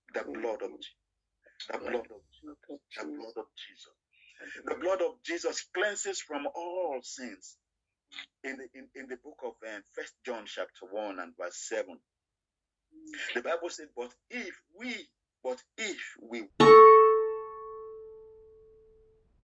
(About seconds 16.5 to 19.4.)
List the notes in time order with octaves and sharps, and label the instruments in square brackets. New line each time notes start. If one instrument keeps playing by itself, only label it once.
[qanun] A4 A#5 C#6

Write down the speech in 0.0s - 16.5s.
The blood of Jesus. The blood of Jesus. The blood of Jesus. The blood of Jesus cleanses from all sins. In the, in, in the book of um, First John chapter 1 and verse 7, the Bible said, But if we but if we